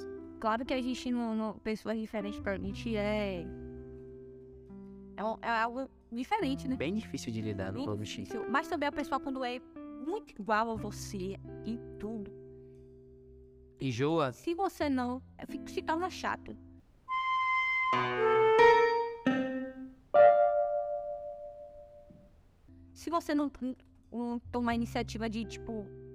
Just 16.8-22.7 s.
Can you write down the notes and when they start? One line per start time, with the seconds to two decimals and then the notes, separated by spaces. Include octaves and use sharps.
17.09 C6
17.93 B2
18.17 A4
18.59 A#4
19.27 C4
20.14 D5 F5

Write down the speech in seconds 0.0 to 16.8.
claro que a gente não, não- pessoas diferentes pra gente é. É, um- é algo diferente, né? Bem difícil de lidar no Bem difícil. Mas também a pessoa quando é muito igual a você em tudo. Enjoa, Se você não. fica- Se torna chato.